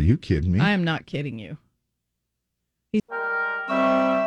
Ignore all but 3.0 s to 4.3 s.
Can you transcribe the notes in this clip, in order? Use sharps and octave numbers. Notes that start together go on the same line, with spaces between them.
G3 G#3 A#4 G5
G3 C4 D#4 E5 C#6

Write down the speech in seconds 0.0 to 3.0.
you kidding me? I am not kidding you. He